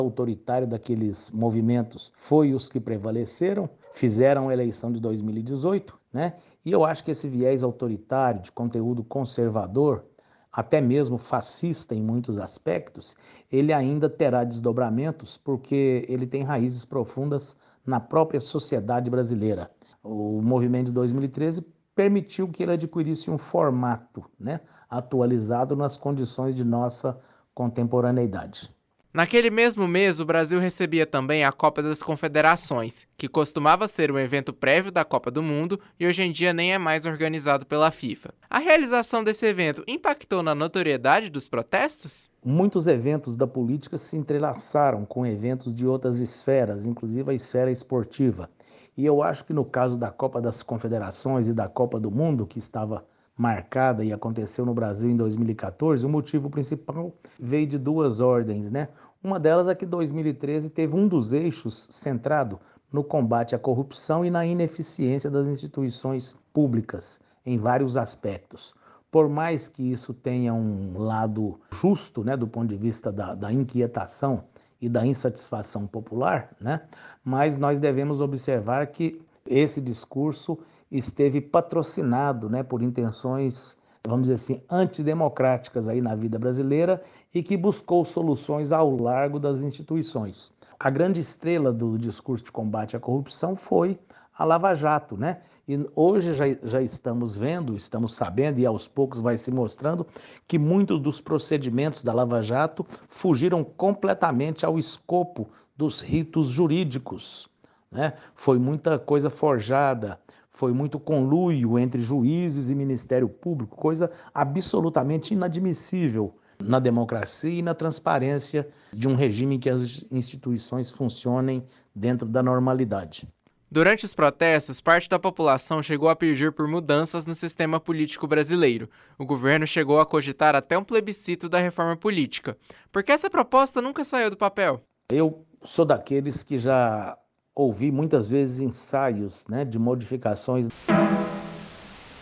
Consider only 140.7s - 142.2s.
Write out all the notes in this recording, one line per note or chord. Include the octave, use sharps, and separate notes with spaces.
E3 G3 G#3 E4